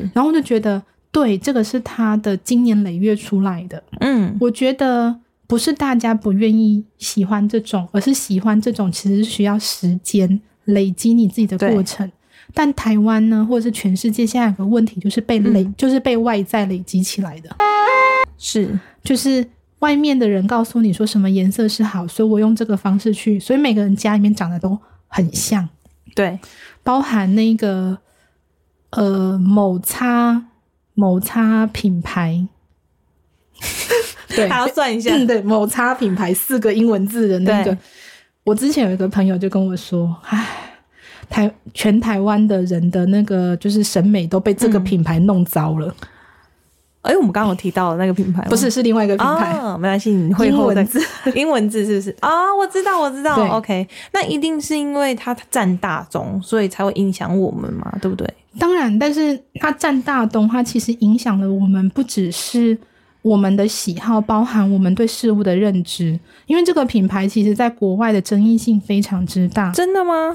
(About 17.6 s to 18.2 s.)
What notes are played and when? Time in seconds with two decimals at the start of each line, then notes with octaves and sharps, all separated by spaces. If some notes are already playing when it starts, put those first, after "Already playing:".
Already playing: G#4
17.87 C5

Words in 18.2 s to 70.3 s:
是，就是外面的人告诉你说什么颜色是好，所以我用这个方式去，所以每个人家里面长得都很像。对，包含那个呃某擦。某擦品牌，对，还要算一下。对，某擦品牌四个英文字的那个，我之前有一个朋友就跟我说：“唉，台全台湾的人的那个就是审美都被这个品牌弄糟了。”哎，我们刚刚有提到的那个品牌，不是是另外一个品牌，没关系，你会英文字，英文字是不是啊？我知道，我知道。OK，那一定是因为它占大宗，所以才会影响我们嘛，对不对？当然，但是它占大宗，它其实影响了我们，不只是我们的喜好，包含我们对事物的认知。因为这个品牌其实在国外的争议性非常之大，真的吗？